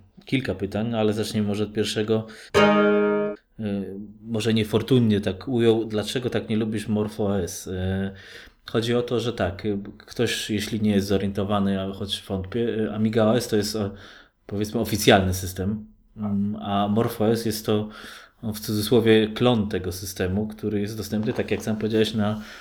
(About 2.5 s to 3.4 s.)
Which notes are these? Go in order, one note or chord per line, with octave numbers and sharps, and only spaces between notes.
D#3 G#3 D#4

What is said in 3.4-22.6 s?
Y, może niefortunnie tak ujął, dlaczego tak nie lubisz MorphOS? Y, Chodzi o to, że tak, ktoś, jeśli nie jest zorientowany, choć wątpię, Amiga OS to jest powiedzmy oficjalny system, a MorphOS jest to w cudzysłowie klon tego systemu, który jest dostępny, tak jak sam powiedziałeś, na